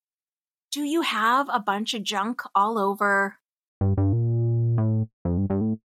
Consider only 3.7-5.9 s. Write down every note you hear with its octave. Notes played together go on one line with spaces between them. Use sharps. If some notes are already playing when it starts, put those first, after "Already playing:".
G2
G2
A#2
A2
F2
G2
G2
A2